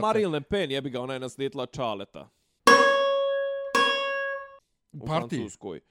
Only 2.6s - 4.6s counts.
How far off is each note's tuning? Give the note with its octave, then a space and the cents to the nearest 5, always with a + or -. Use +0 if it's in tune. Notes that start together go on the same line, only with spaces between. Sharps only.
C#5 -5
C#5 -10